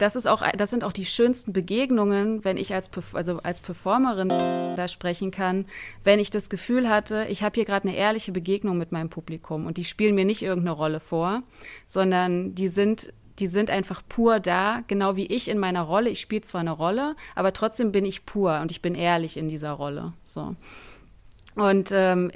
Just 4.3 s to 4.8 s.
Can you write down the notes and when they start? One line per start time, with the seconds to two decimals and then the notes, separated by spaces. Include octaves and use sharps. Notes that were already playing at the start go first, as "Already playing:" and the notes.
Already playing: C3 F3 C4
4.39 C5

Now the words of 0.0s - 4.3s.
das ist auch, das sind auch die schönsten Begegnungen, wenn ich als, also als Performerin